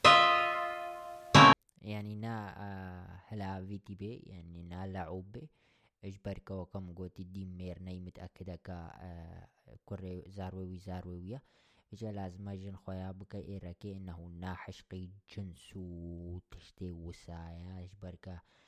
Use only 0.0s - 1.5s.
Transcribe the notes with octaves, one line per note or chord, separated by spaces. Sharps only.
F4 D#5 E5
B2 A3 A#3 C4 C#4 E4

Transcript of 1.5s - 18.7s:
يعني نا هلا فيتي بي يعني نا لعوب بي اجبرك وكم قوتي دي مير ناي متأكدة كا كوري زاروي زاروية إجا لازم جن خويا بك إيراكي إنه ناحشقي جنسو تشتي وسايا. اجبرك